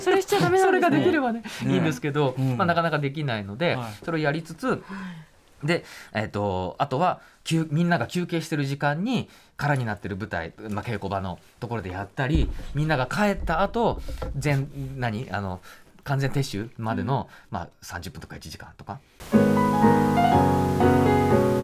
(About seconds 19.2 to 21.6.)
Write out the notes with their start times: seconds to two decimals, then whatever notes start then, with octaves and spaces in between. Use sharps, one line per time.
19.32 G#2 D#3 G#3 B3 C#5
19.57 B5
19.73 G#5
19.81 G#2 D#3 G#3 B3 A#5
20.17 F5
20.24 F#5
20.32 F#2 C#3 F#3 B3 G#5
20.80 F#2 C#3 F#3 B3 F#5
21.06 G#4
21.31 B2 G#3 C#4